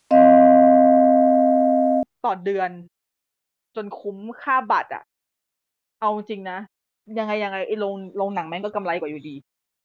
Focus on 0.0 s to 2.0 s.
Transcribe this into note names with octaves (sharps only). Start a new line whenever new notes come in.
C4 D#5 F5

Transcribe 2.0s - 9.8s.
ต่อเดือนจนคุ้มค่าบัตรอะเอาจริงนะยังไงยังไงไอ้โรงโรงหนังแม่งก็กำไรกว่าอยู่ดี